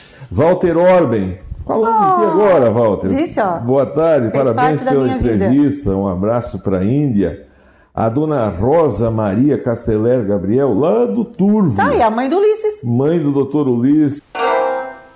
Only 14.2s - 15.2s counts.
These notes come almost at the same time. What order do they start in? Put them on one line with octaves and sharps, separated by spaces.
F#3 A#3 C4 E3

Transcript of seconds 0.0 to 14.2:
Walter Orben. Falando oh, aqui agora, Walter. Isso, ó. Boa tarde, parabéns pela entrevista. Vida. Um abraço para a Índia. A dona Rosa Maria Casteller Gabriel, lá do Turvo. Tá aí, a mãe do Ulisses. Mãe do doutor Ulisses.